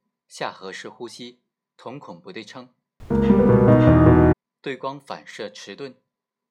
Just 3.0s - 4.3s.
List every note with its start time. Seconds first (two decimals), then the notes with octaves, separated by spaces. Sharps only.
3.10 C#2 A#3
3.30 G3
3.39 B3
3.49 B2
3.68 B2 D#4
3.87 E2
4.06 B2